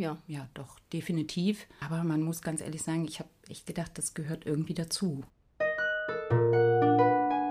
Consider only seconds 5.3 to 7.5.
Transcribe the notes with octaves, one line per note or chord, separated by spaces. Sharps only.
D#5
F#6
A4
A#2
F#5
D4
B4
G#5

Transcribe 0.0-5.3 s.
Ja. Ja, doch, definitiv. Aber man muss ganz ehrlich sagen, ich habe echt gedacht, das gehört irgendwie dazu.